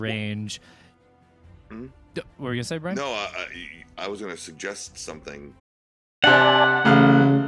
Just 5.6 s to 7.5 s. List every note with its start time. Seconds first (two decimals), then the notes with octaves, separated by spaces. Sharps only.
6.24 C3 D4 D5 F#5 G#5 A5
6.85 A1 C#3 A3 F5 F6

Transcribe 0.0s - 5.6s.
range. Hmm? D- What were you gonna say, Brian? No, I, I, I was going to suggest something,